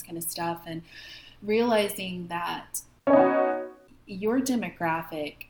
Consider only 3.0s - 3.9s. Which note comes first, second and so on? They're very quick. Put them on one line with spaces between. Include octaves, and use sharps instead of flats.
C#4 C#5 D#4 B3 F#4